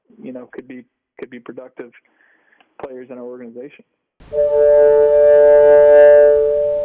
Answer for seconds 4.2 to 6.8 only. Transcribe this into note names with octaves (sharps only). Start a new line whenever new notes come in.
A4 D5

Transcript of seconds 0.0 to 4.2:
you know could be could be productive players in our organization.